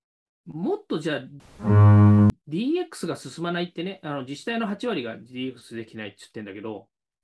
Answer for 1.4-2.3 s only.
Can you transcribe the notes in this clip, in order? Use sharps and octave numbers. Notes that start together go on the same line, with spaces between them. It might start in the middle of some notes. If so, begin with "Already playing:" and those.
G#2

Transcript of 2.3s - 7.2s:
DX が進まないってね、あの自治体の8割が DX できないって言ってんだけど、